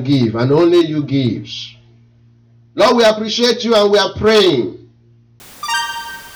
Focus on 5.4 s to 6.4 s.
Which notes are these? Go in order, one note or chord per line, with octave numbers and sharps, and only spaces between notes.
D6
A#5
G6